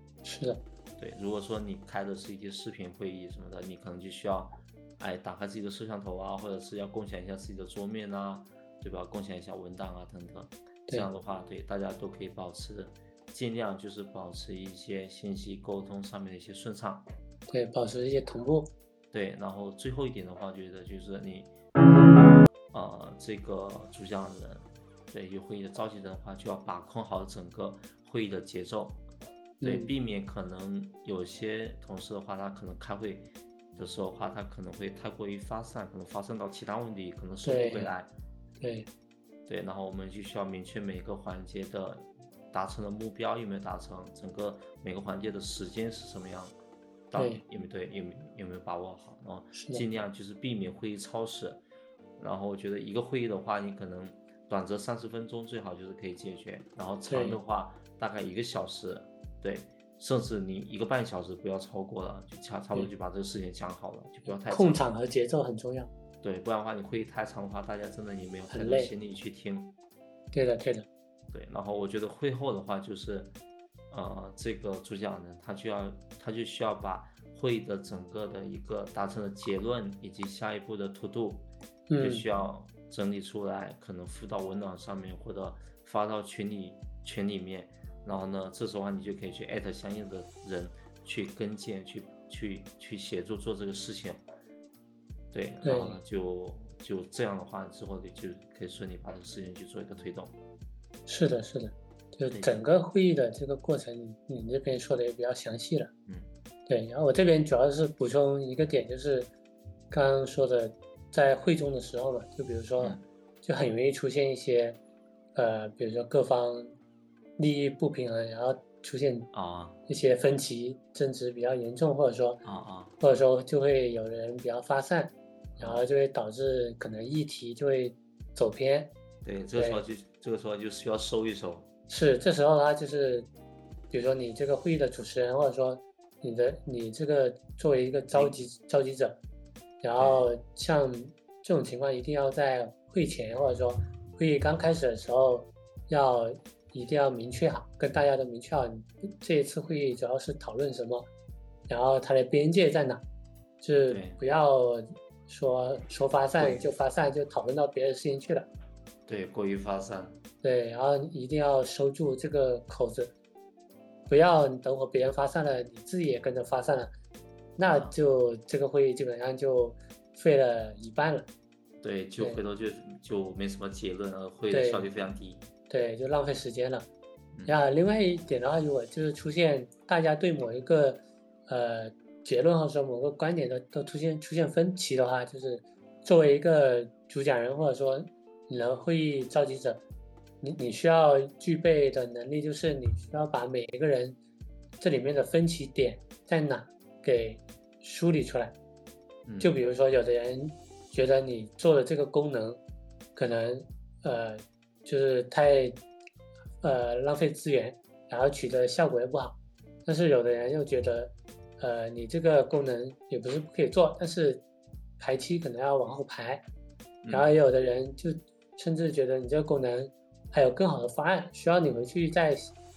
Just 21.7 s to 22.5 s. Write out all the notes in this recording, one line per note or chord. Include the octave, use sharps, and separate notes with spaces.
C#3 E3
C#3 E3
G#3 B3